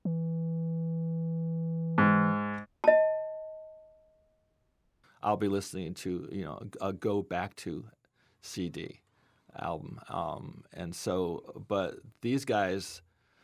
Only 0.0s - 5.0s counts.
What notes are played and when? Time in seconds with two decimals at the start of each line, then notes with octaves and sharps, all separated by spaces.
0.05 E3
1.98 G#2
2.84 D#5 A5